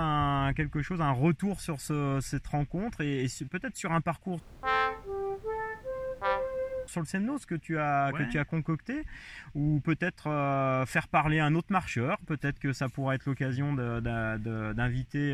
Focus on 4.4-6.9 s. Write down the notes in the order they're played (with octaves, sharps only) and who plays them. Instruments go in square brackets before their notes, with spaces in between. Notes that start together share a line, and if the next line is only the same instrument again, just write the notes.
[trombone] C4 [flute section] A4
[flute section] G4
A4
C5
[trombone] G3 [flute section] C5